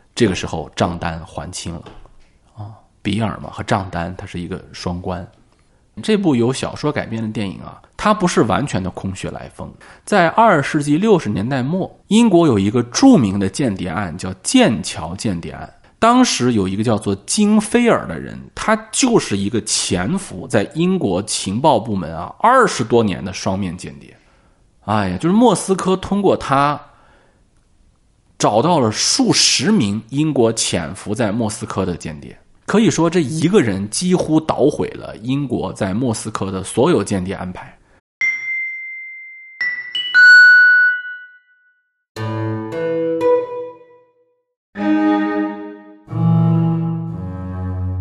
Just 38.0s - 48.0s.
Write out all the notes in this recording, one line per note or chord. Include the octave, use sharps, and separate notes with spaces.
C7
B6
F#7
F#6
A2
E3
B4
G#3 D#4
A#2 E3
F#2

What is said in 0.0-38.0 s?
这个时候账单还清了，啊，比尔嘛和账单它是一个双关。这部由小说改编的电影啊，它不是完全的空穴来风。在二十世纪六十年代末，英国有一个著名的间谍案，叫剑桥间谍案。当时有一个叫做金菲尔的人，他就是一个潜伏在英国情报部门啊二十多年的双面间谍。哎呀，就是莫斯科通过他找到了数十名英国潜伏在莫斯科的间谍，可以说这一个人几乎捣毁了英国在莫斯科的所有间谍安排，